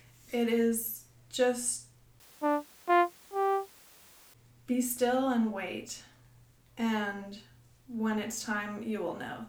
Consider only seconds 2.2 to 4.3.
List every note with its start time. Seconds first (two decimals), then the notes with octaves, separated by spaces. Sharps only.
2.43 D4
2.89 F4
3.34 G4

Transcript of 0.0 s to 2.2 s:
It is just